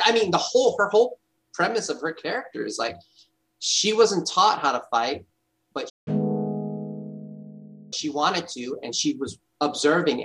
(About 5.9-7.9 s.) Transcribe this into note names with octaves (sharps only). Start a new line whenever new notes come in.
D#3 G#3 A3 B3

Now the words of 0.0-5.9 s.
I mean, the whole her whole premise of her character is like she wasn't taught how to fight, but